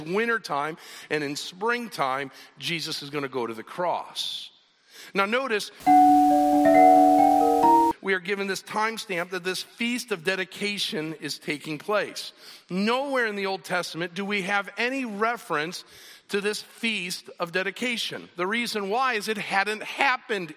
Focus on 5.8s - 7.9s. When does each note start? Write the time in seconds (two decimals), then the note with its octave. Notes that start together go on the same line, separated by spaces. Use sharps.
5.86 D4 F#5
6.09 D4
6.31 D5
6.53 D4
6.65 E5
6.74 A#4 F#5
6.96 D4
7.18 D4 G5
7.41 A#4
7.63 E4 A#5